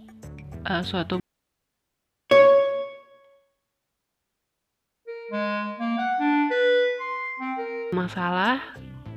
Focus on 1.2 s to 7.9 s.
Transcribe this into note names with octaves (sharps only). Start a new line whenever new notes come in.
C#5
A#4
G#3
A#3
F#5
D4
B4
C6
C4
A#4